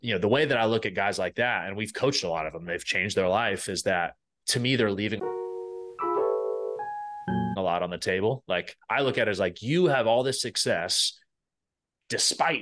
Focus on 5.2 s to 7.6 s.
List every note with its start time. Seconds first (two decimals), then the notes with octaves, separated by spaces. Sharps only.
5.21 F#4 A#4
5.99 F4 G#4 B5 D6 E6
6.16 G4 A4 B4 C#5 E5
6.79 G#5
7.27 F2 A#2 F#3 G#5 G6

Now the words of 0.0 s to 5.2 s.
you know the way that I look at guys like that, and we've coached a lot of them, they've changed their life, is that to me they're leaving